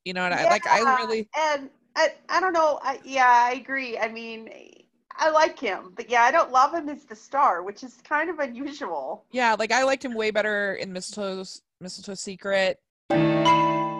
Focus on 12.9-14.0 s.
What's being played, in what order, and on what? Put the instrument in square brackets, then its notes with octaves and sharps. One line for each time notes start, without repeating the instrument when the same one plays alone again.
[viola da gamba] D#3 A3 [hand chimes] E4 D5 G5
[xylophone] B5 C7 E7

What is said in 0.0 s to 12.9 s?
You know what I like? I really and I I don't know. I yeah, I agree. I mean, I like him, but yeah, I don't love him as the star, which is kind of unusual. yeah, like I liked him way better in Mistletoe's Mistletoe Secret.